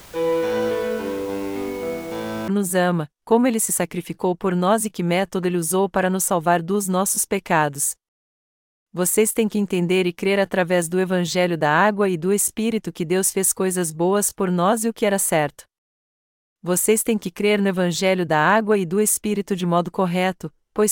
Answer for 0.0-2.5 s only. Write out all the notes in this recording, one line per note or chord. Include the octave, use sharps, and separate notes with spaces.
E3 B4
A2
A3
G2
G2
B3
E3
A2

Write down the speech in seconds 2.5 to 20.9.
nos ama, como ele se sacrificou por nós e que método ele usou para nos salvar dos nossos pecados. Vocês têm que entender e crer através do Evangelho da água e do Espírito que Deus fez coisas boas por nós e o que era certo. Vocês têm que crer no Evangelho da água e do Espírito de modo correto, pois